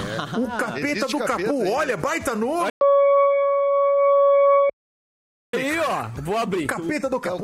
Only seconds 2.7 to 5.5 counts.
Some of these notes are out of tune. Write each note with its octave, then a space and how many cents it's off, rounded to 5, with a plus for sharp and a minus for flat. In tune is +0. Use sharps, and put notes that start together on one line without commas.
C#5 +20